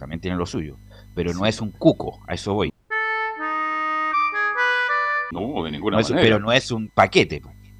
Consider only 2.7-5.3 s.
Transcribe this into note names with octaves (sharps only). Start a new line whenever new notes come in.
A4
D#4
D6
G#4
B4
D5